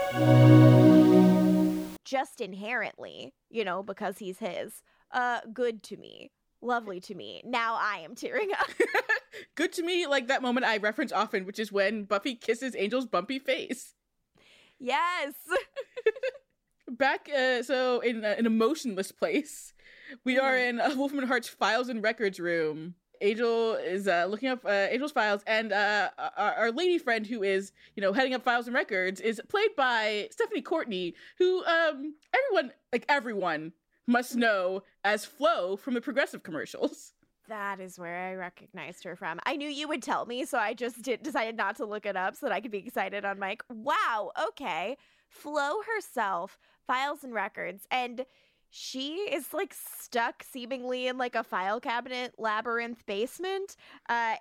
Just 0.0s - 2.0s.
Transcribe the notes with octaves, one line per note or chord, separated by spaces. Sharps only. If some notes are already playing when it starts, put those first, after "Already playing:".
Already playing: C#5 F#5
B2 B3 D#4
F#3 D#4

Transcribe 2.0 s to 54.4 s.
just inherently you know because he's his. Uh good to me. Lovely to me. Now i am tearing up. Good to me, like that moment I reference often, which is when Buffy kisses Angel's bumpy face. yes. Back, uh, so in uh, an emotionless place, we are in uh, Wolfram & Hart's files and records room. Angel is uh, looking up uh, Angel's files, and uh, our, our lady friend, who is you know heading up files and records, is played by Stephanie Courtney, who um everyone like everyone must know as Flo from the Progressive commercials. that is where i recognized her from. I knew you would tell me so i just did, decided not to look it up so that i could be excited on mic. Wow okay. Flo herself files and records and she is like stuck seemingly in like a file cabinet labyrinth basement uh